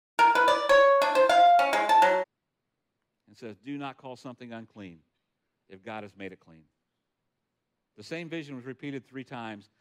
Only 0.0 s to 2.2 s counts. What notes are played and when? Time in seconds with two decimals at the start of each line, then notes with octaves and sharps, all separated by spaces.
0.19 A#4
0.35 B4
0.48 D5
0.69 C#5
1.02 D4
1.15 C5
1.29 F5
1.59 C#4
1.73 G#3
1.89 A5
2.02 F#3